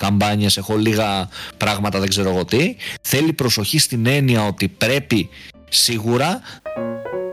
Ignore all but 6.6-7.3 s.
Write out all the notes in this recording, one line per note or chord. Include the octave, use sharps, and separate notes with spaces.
D#5
A#2 C#5
B4
F#3 C#5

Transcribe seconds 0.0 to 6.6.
καμπάνιες, έχω λίγα πράγματα δεν ξέρω εγώ τι. Θέλει προσοχή στην έννοια ότι πρέπει σίγουρα